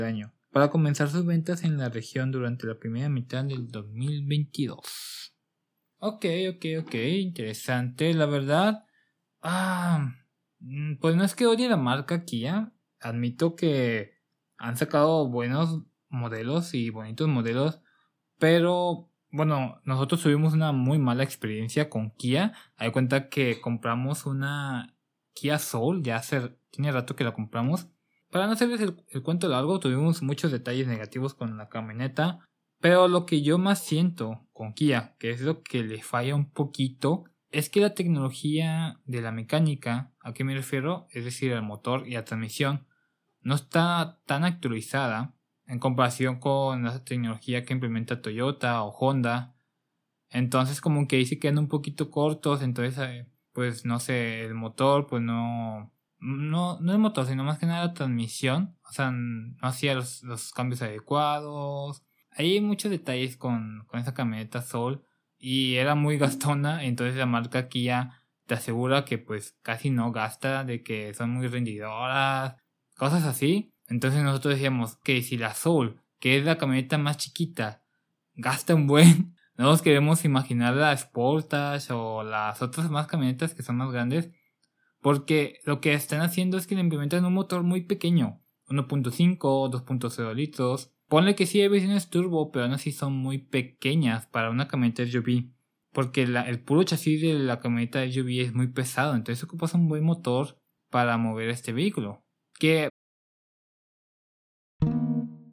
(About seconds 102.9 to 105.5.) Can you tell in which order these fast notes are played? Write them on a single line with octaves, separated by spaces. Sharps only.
D#3 A#3 B3